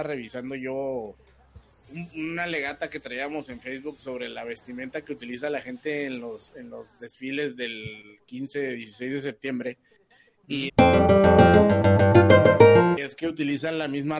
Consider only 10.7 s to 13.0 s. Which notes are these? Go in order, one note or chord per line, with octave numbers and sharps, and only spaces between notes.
F2 C4
G3
G3
F2
F3 C4
G#3
G2
G2
G2
G2 F4
D#3 C5
G2 C5
G#2 A#4
F3